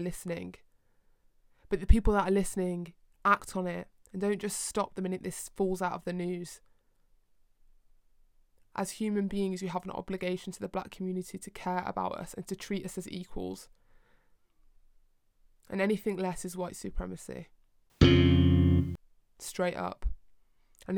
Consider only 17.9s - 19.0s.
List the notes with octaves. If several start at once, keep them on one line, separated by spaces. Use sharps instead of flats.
F2 C#3 F3